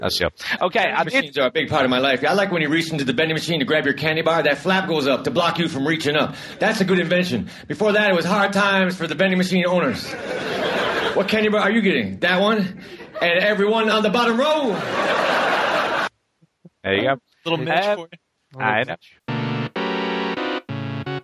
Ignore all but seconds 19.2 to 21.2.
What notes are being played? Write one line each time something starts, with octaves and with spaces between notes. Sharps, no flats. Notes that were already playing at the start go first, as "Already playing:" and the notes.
B2 D3 A3 A#3
F#3 A3 C#4 G4 A#4 B4
C4 D4 D#4 F4 F#4 B4
A2 C#3
C#3 F#4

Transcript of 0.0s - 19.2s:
That's sure. Okay, I did. Machines are a big part of my life. I like when you reach into the vending machine to grab your candy bar, that flap goes up to block you from reaching up. That's a good invention. Before that, it was hard times for the vending machine owners. What candy bar are you getting? That one? And everyone on the bottom row? There you go. Little Mitch Um, for you. I know.